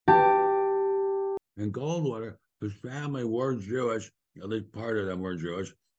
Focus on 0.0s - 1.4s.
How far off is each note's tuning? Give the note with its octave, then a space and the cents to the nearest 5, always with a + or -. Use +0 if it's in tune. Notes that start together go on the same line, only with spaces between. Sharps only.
G4 +0 A5 +20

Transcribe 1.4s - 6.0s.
And Goldwater, whose family were Jewish, at least part of them were Jewish,